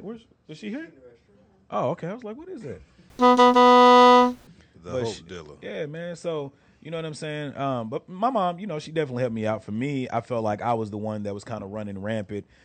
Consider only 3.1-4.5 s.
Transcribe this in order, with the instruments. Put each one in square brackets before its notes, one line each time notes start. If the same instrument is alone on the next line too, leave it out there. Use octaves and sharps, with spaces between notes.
[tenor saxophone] B3
B3
B3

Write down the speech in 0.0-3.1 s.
Where's is she here? Oh, okay. I was like, what is that?